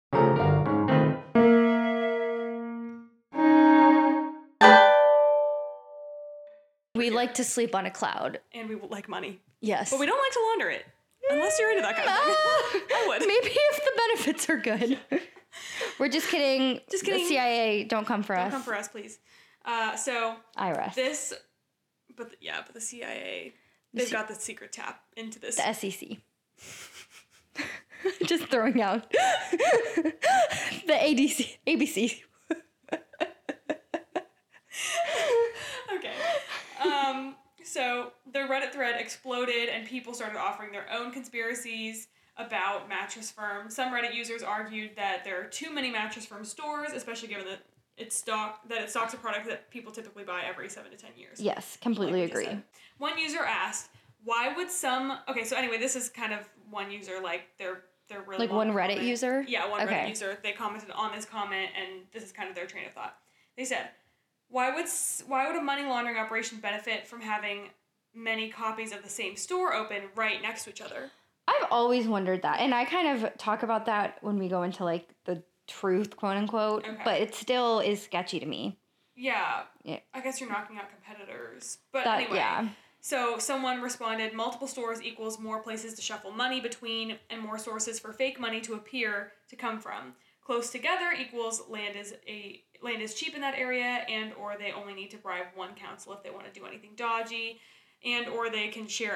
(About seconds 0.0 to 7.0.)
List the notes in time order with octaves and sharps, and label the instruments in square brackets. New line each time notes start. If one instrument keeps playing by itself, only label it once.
[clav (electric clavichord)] C#3 F3 A3 [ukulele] G4 A4 A#5
[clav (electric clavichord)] G1 A#4 [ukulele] D4 F#4 F5
[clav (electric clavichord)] G#2 [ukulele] C#4
[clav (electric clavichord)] D#3 A3 C4 [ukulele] D#4 F4 B4
[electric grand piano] A#3 [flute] E5
[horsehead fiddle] C#4 D#4
[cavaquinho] B4 D5 G5 A5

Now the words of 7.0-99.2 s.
We here. like to sleep on a cloud. and we like money, Yes. but we don't like to launder it unless you're into that kind of thing. I would. Maybe if the benefits are good. We're just kidding. Just kidding. The CIA, don't come for us. Don't come for us, please. Uh, so IRS. this, but the, yeah, but the CIA, they've C- got the secret tap into this. the SEC. just throwing out the ADC, ABC. Okay. Um, so the Reddit thread exploded and people started offering their own conspiracies about mattress firm. Some Reddit users argued that there are too many mattress firm stores, especially given that it's stock that it stocks a product that people typically buy every seven to ten years. Yes, completely like agree. said. One user asked, "Why would some?" Okay, so anyway, this is kind of one user like they're they're really Like one Reddit comment. user? Yeah, one Okay. Reddit user. They commented on this comment, and this is kind of their train of thought. They said, "Why would why would a money laundering operation benefit from having many copies of the same store open right next to each other?" I've always wondered that. And I kind of talk about that when we go into like the truth, quote unquote, Okay. but it still is sketchy to me. Yeah, Yeah. I guess you're knocking out competitors. But That- anyway, yeah. So someone responded, multiple stores equals more places to shuffle money between and more sources for fake money to appear to come from. Close together equals land is a land is cheap in that area and or they only need to bribe one council if they want to do anything dodgy and or they can share